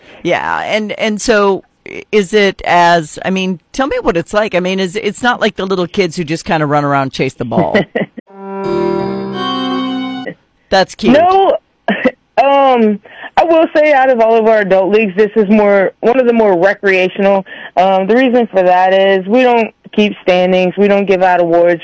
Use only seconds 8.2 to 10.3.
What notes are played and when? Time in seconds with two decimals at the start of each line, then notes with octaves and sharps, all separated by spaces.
8.32 G3
8.64 D#2 A#2
8.99 C2
9.33 C4 F#4 G6
9.74 F#5